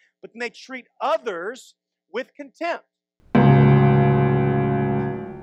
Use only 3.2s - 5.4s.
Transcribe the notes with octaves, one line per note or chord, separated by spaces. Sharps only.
D1 C#2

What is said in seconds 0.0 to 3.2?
but then they treat others with contempt.